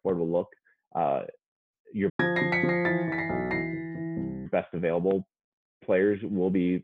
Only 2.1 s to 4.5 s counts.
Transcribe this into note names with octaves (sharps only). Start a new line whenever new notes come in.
F3 G#6 A#6
A#6 C7
F3
B6 C#7
F3
A#6 C7
E3 A6 B6
E3 B6
A#6 C7
B1
E3 A#6 C7
E3
E3
C2